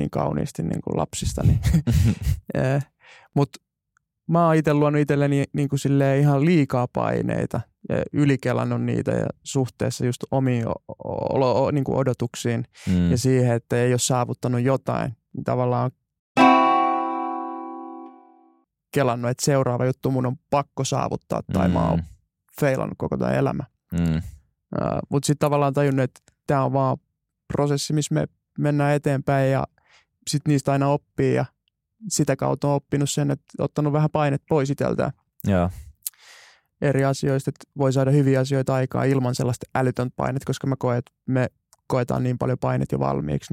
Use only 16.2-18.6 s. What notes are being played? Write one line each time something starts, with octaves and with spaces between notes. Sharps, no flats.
C4 E4 F#4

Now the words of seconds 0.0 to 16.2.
niin kauniisti niin kuin lapsista. Niin. Mutta mä oon itse luonut itselleni niin kuin silleen ihan liikaa paineita ja ylikelannut niitä ja suhteessa just omiin o- o- o- niin kuin odotuksiin mm, ja siihen, että ei ole saavuttanut jotain. Tavallaan